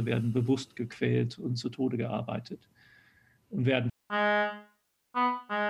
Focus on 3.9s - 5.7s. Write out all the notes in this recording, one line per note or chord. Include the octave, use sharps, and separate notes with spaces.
G#3
B3
G#3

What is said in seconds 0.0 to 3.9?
werden bewusst gequält und zu Tode gearbeitet und werden